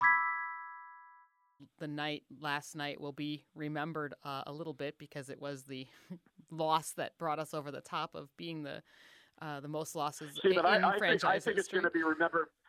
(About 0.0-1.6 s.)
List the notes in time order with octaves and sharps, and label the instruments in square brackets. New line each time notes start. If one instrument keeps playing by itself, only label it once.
[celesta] B5 D6 E6 G#6 B6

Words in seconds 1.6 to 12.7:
the night last night will be remembered uh, a little bit because it was the loss that brought us over the top of being the uh, the most losses See, in, but I, I franchise think, I think it's going to be remembered